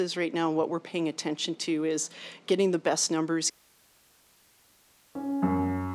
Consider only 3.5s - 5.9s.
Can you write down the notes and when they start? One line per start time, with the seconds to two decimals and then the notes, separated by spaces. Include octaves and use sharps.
5.15 C#4
5.42 F#2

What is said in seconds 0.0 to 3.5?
is right now, and what we're paying attention to, is getting the best numbers,